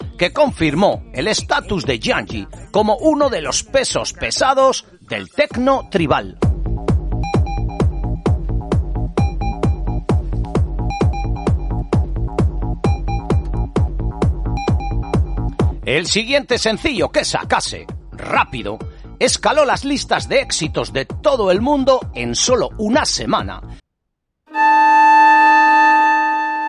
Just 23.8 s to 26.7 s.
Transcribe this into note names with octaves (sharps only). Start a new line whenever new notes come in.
D#4 A5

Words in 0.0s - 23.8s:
que confirmó el estatus de Giangi como uno de los pesos pesados del tecno tribal. El siguiente sencillo que sacase, rápido, escaló las listas de éxitos de todo el mundo en solo una semana